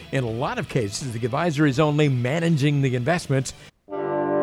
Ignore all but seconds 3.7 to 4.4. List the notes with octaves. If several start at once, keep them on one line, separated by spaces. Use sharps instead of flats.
G2 D3 G3 D4 F4